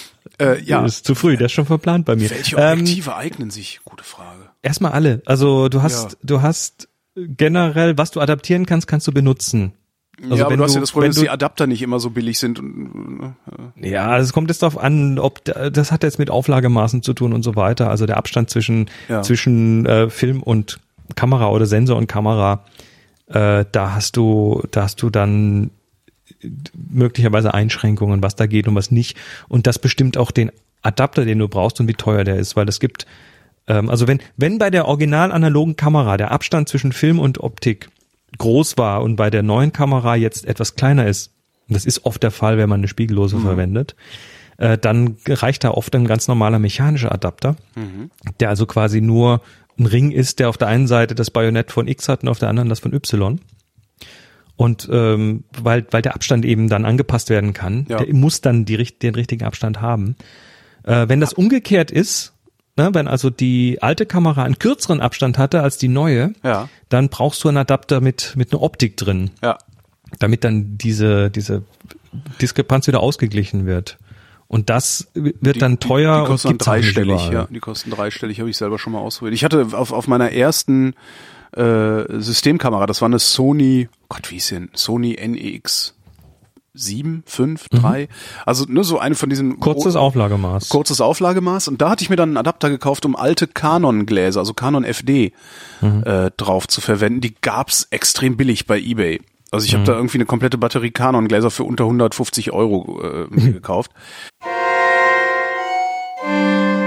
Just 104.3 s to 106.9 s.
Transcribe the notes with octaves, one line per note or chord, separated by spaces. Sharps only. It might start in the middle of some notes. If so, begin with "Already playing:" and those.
F4 F#4 A#4 C5
F#5
G3 D4 C5